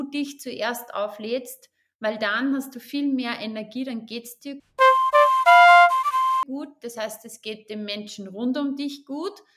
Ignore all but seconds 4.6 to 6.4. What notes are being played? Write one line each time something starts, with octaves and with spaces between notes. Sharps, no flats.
C5 C6
D5 C6
F5 B5
C6
C6
D6
C6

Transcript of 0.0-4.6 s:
dich zuerst auflädst, weil dann hast du viel mehr Energie, dann geht's dir